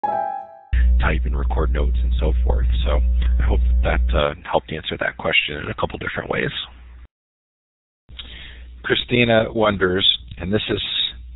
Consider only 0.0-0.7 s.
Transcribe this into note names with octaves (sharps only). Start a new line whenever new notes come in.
E5 G5 G#5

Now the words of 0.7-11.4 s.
type and record notes and so forth. So I hope that uh, helped answer that question in a couple different ways. Christina wonders, and this is